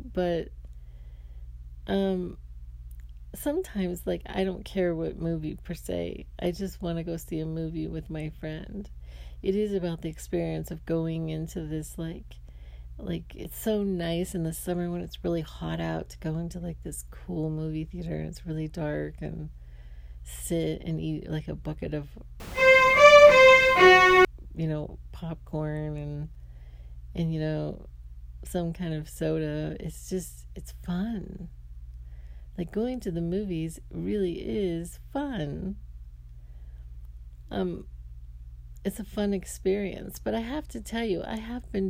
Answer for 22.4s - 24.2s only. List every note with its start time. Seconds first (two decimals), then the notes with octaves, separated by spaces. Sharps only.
22.57 C5
22.96 D5
23.29 C5
23.78 F#4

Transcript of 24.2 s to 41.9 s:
you know popcorn and and you know some kind of soda it's just it's fun. Like going to the movies really is fun. Um it's a fun experience but i have to tell you i have been